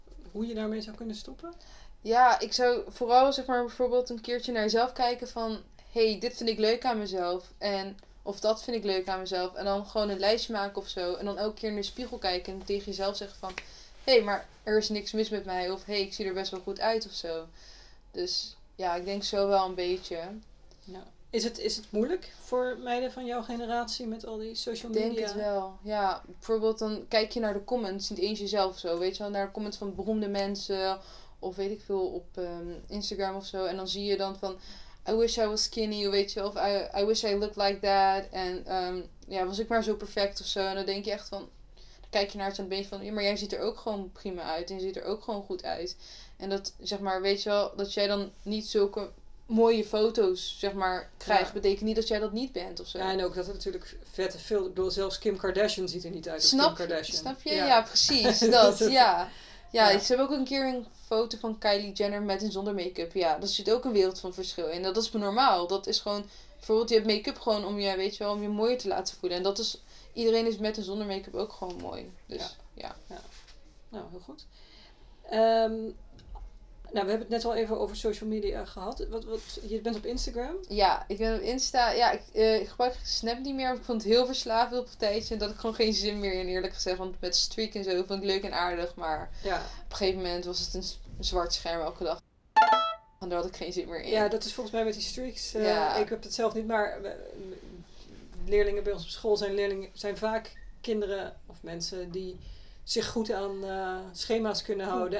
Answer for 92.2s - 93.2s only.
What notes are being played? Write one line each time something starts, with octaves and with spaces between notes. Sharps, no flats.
A5
F5
A5
E5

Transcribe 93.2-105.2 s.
En daar had ik geen zin meer in. ja, dat is volgens mij met die streaks. eh, Ja. Ik heb het zelf niet, maar leerlingen bij ons op school zijn, leerlingen, zijn vaak kinderen of mensen die zich goed aan eh, schema's kunnen houden.